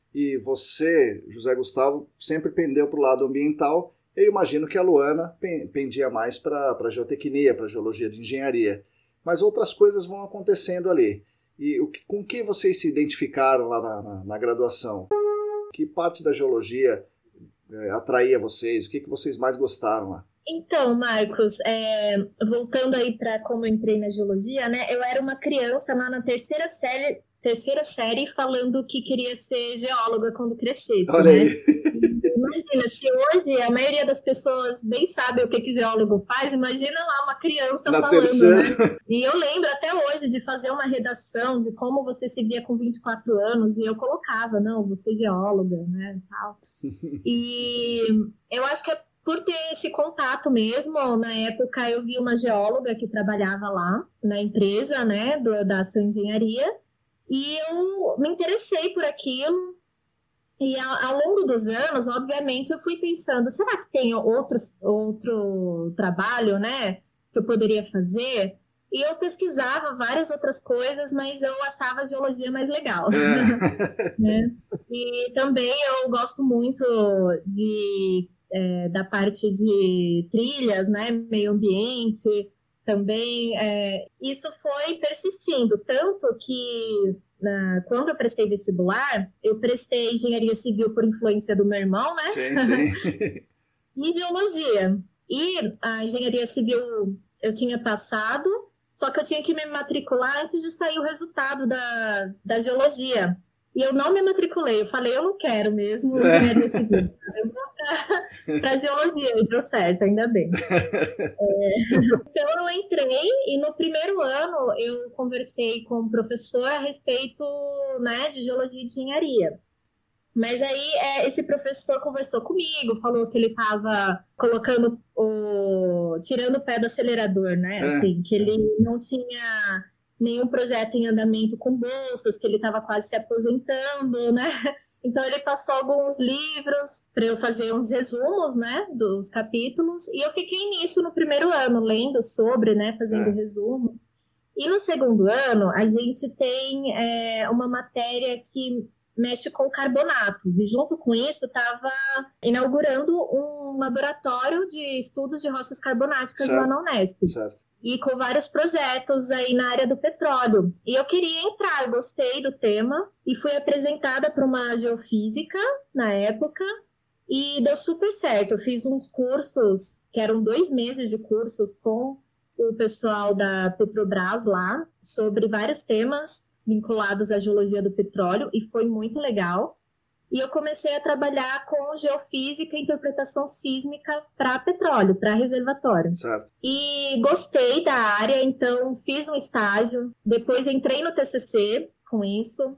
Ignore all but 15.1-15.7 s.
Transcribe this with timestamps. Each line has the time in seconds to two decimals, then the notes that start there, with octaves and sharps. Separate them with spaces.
15.11 G#4